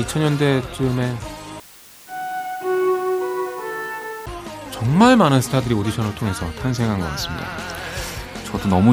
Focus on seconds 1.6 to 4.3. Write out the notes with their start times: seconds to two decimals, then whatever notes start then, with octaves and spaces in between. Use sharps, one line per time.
2.09 F#5
2.63 F#4
3.17 F#4 B4
3.60 A4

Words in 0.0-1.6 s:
2000년대쯤에